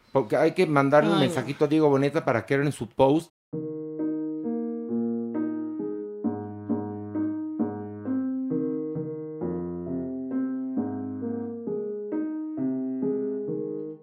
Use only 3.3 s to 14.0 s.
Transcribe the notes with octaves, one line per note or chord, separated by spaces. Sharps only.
D#3
D#4
A#3
A#2
D#4
G#3
G#2
G#2
D#4
G#2
C4
D#3
D#3
F2
C3
C4
G#2
A#3
G#3
D#4
C3
G#3
D#3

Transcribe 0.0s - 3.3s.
Porque hay que mandarle un Ay, mensajito a Diego Boneta para que en su post